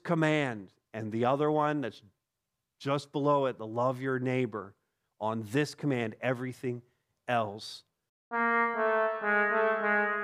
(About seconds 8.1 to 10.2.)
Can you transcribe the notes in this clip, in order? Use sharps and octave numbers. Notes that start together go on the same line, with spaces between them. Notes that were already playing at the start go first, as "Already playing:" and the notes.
A#3
A3
G#3
A3
G#3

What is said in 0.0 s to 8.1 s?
command and the other one that's just below it, the love your neighbor, on this command, everything else